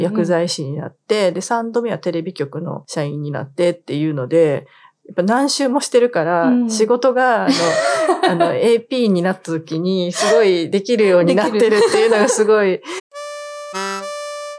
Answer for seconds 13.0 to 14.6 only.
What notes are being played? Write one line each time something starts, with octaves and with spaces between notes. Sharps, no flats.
D5
G3 E6
D5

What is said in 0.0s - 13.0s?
薬剤師になって、で3度目はテレビ局の社員になってっていうので、やっぱ何周もしてるから、うん。仕事があの、あの AP になった時にすごいできるようになってるっていうのがすごい